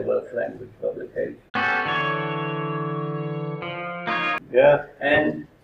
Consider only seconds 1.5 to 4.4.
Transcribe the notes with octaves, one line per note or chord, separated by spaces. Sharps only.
B3 C#4 F#4 G4 A4
D3 E3 C#5
F3
A#3 D#4 F4 C#5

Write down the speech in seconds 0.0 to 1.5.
Welsh language publication.